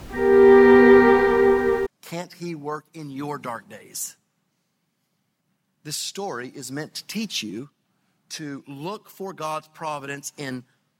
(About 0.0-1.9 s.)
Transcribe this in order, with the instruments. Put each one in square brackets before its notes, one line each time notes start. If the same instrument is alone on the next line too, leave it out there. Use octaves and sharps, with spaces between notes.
[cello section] B3 G4 A#4